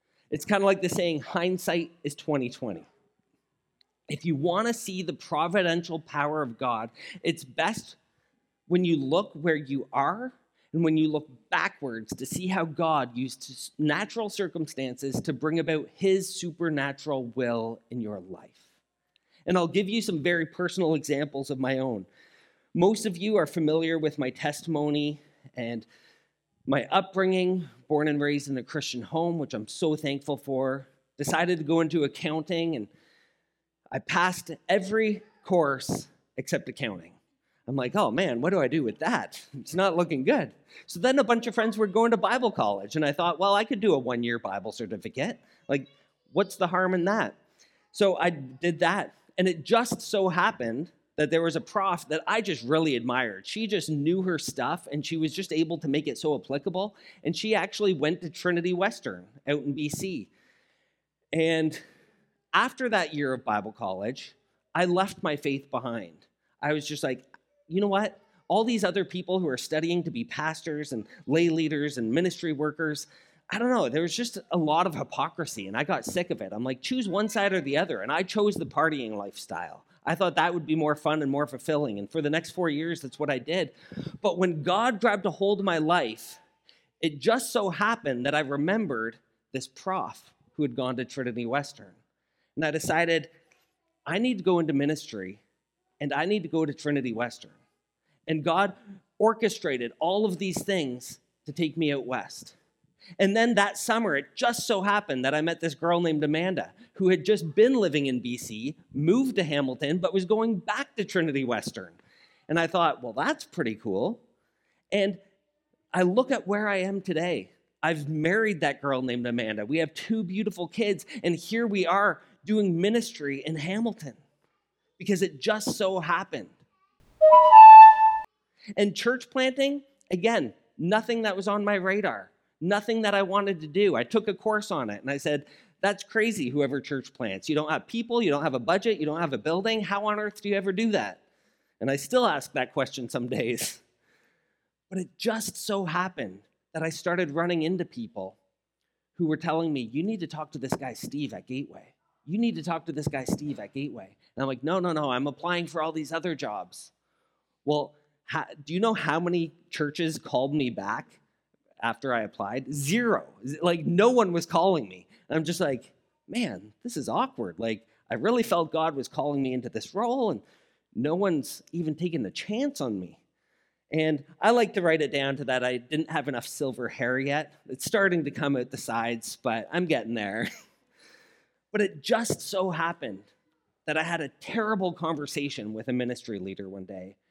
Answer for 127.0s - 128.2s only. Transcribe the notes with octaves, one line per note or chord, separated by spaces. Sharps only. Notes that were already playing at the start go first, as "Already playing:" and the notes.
D#5
B5
B5
A5